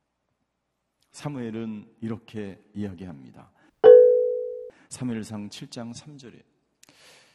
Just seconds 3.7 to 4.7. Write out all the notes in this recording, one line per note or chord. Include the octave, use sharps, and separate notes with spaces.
A4 B4